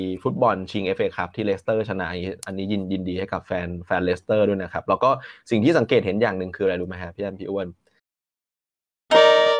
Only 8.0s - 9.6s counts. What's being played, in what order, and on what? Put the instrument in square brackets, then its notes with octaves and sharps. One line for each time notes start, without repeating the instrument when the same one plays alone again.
[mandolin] D#4 [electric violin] A#4 D5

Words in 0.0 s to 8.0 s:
ฟุตบอลชิง FA Cup ที่เลสเตอร์ชนะ อันนี้ยินยินดีให้กับแฟนแฟนเลสเตอร์ด้วยนะครับ แล้วก็สิ่งที่สังเกตเห็นอย่างหนึ่งคืออะไรรู้ไหมครับพี่อั้นพี่อั้น